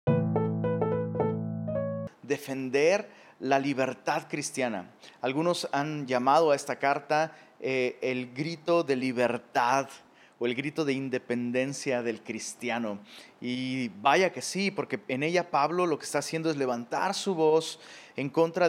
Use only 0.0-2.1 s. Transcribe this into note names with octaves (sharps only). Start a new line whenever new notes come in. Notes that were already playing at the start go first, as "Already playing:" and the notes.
A2 E3 B4
A4
B4
A4
B4
B4
A2 E3 A4
D#5
C#5